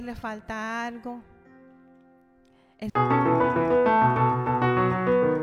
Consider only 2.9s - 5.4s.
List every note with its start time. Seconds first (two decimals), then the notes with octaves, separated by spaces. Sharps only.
2.95 B2 G#4
3.10 C#4 A4
3.25 E3 A4
3.40 B3 B4
3.56 E3
3.70 B3
3.86 A3
4.01 B2
4.16 B2 A4
4.31 B2
4.46 B2 A4
4.61 B2 F#4
4.77 F#3
4.91 F#3
5.07 B3
5.22 D#3